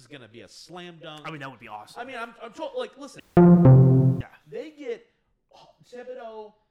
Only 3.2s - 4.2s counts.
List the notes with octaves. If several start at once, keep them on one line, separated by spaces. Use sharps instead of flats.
F3
C3